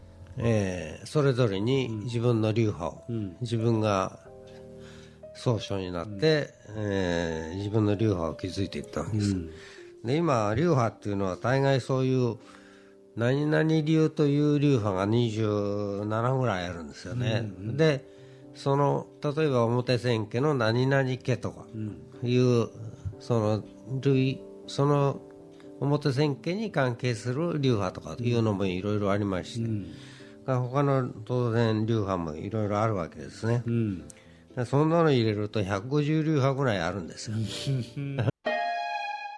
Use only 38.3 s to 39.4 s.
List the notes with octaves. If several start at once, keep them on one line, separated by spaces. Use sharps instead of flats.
D#5 F5 G#5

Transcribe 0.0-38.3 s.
えーそれぞれに自分の流派を、自分が宗匠になって、えー自分の流派を築いていったんです、で今流派っていうのは大概そういう 何々流という流派が27ぐらいあるんですよね、で その例えば表千家の何々家とかいう、その類その表千家に関係する流派とかいうのもいろいろありまして、他の当然流派もいろいろあるわけですね、うん。でそんなの入れると150流派ぐらいあるんですよ。